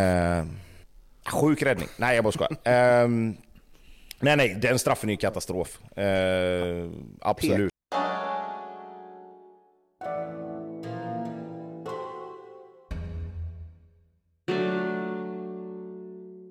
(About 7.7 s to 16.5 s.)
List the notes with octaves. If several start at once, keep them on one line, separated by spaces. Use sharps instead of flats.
F#3 G#3 A3 C#4 D4
A1 F2 E3 A3 E4 D5 E5 F#5
A#2 F3 A#3
G3
F#4 G4 A4 C5 C6
E2
F#3 A3 D4